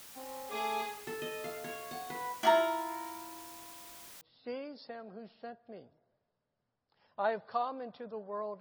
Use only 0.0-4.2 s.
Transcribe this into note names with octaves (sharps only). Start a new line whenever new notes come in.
C4 C#4
A3 G#4 G#5 D6
A4
D#5
F5
C#5
F#5
B4
E4 F4 A#5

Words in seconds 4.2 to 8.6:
sees him who sent me. I have come into the world